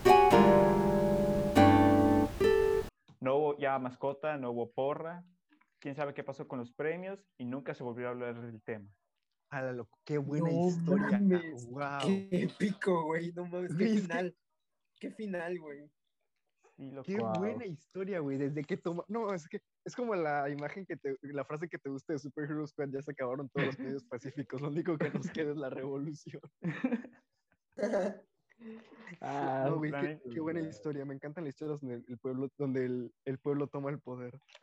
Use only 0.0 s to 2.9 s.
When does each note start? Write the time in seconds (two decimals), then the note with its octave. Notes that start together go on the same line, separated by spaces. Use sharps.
0.05 F#4 G4 C#5 D5 F#5 G#5
0.30 D3 E3 G3 G#3 F4 A#4
1.55 G2 A3 C#4 D4 E4 G5
2.40 G4 A4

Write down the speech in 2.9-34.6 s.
no hubo ya mascota, no hubo porra. ¿Quién sabe qué pasó con los premios? Y nunca se volvió a hablar del tema. A la loco, qué buena No historia. mames. Wow. Qué épico, güey. No mames, qué final. Qué final, güey. Sí, loco. Qué buena historia, güey. Desde que toma. No, es que es como la imagen que te. La frase que te gusta de Super Hero Squad. Ya se acabaron todos los medios pacíficos. Lo único que nos queda es la revolución. Ah, No, güey, qué, buena historia. Me encantan las historias donde el pueblo, donde el, el pueblo toma el poder.